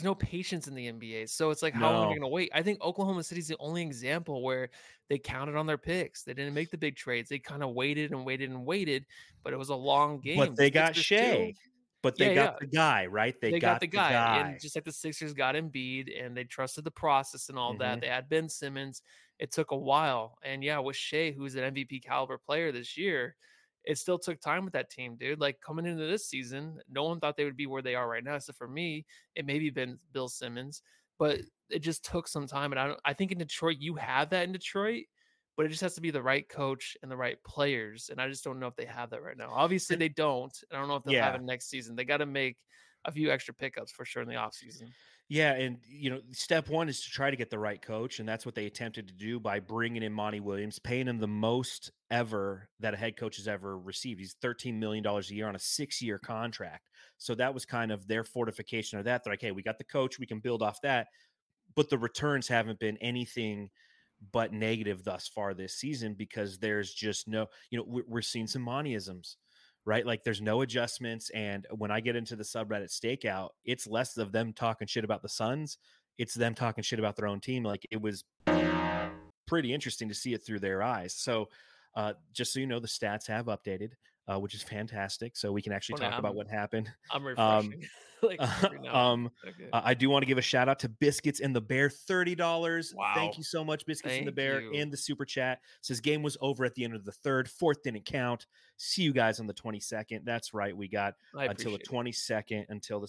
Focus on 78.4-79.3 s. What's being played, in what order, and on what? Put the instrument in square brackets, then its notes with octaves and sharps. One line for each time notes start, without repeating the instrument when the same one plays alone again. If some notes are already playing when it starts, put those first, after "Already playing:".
[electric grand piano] E2 F3 D#4 C#5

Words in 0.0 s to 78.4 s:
no patience in the NBA. So it's like, how no. long are you going to wait? I think Oklahoma City's the only example where they counted on their picks. They didn't make the big trades. They kind of waited and waited and waited, but it was a long game. But they got Shai. But they yeah, got yeah. the guy, right? They, they got, got, the, guy. guy. And just like the Sixers got Embiid and they trusted the process and all mm-hmm. that. They had Ben Simmons. It took a while. And yeah, with Shai, who's an MVP caliber player this year, it still took time with that team, dude. Like coming into this season, no one thought they would be where they are right now. So for me, it maybe been Bill Simmons, but it just took some time. And I don't, I think in Detroit, you have that in Detroit, but it just has to be the right coach and the right players. And I just don't know if they have that right now. Obviously, they don't. I don't know if they'll yeah. have it next season. They got to make a few extra pickups for sure in the offseason. Yeah, and you know, step one is to try to get the right coach, and that's what they attempted to do by bringing in Monty Williams, paying him the most ever that a head coach has ever received. He's thirteen million dollars a year on a six-year contract. So that was kind of their fortification of that. They're like, hey, we got the coach, we can build off that, but the returns haven't been anything but negative thus far this season because there's just no, you know, we're, seeing some Montyisms right? Like there's no adjustments. And when I get into the subreddit stakeout, it's less of them talking shit about the Suns. It's them talking shit about their own team. Like it was